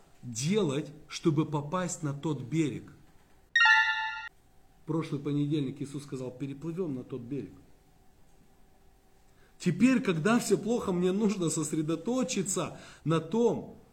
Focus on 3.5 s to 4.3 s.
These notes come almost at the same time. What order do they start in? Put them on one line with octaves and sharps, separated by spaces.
A#6 F6 A5 B6